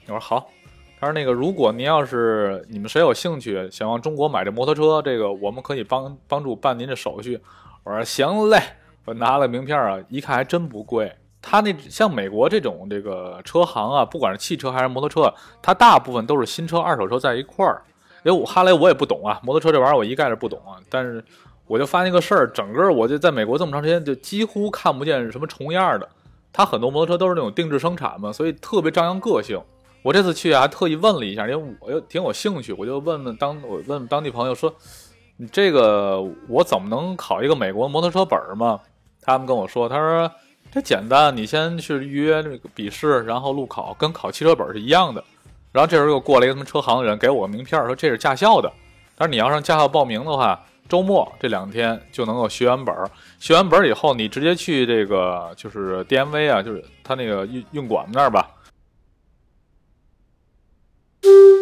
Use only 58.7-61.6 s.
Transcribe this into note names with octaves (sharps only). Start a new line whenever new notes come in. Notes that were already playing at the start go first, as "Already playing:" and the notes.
G4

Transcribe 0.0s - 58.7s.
我说好。他说那个如果您要是你们谁有兴趣想往中国买这摩托车，这个我们可以帮帮助办您的手续。我说行嘞。我拿了名片啊，一看还真不贵。他那像美国这种这个车行啊，不管是汽车还是摩托车，它大部分都是新车、二手车在一块儿。因为我哈雷我也不懂啊，摩托车这玩意儿我一概是不懂啊。但是我就发现个事儿，整个我就在美国这么长时间，就几乎看不见什么重样的。他很多摩托车都是那种定制生产嘛，所以特别张扬个性。我这次去，还特意问了一下，因为我又挺有兴趣，我就问问当我问问当地朋友说：“你这个我怎么能考一个美国摩托车本儿嘛？”他们跟我说：“他说。”这简单，你先去预约那个笔试，然后路考，跟考汽车本是一样的。然后这时候又过来一个他们车行的人，给我个名片，说这是驾校的。但是你要上驾校报名的话，周末这两天就能够学完本。学完本以后，你直接去这个就是 DMV 啊，就是他那个运运管那儿吧，